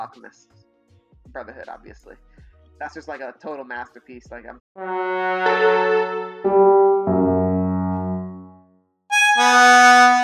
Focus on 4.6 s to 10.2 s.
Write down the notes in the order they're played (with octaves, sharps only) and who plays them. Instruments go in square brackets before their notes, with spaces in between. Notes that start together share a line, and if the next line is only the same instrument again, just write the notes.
[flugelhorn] F#3
[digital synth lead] A4
[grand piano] G3
F#2
[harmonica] G#5
B3